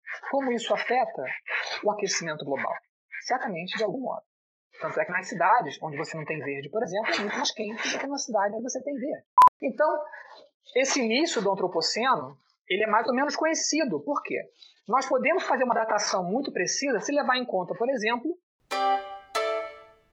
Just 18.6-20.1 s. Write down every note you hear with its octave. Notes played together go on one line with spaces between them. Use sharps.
C4 G4 D5
E4 A4 D5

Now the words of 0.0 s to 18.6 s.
Como isso afeta o aquecimento global? Certamente de algum modo. Tanto é que nas cidades onde você não tem verde, por exemplo, é muito mais quente do que na cidade onde você tem verde. Então, esse início do antropoceno, ele é mais ou menos conhecido. Por quê? Nós podemos fazer uma datação muito precisa se levar em conta, por exemplo,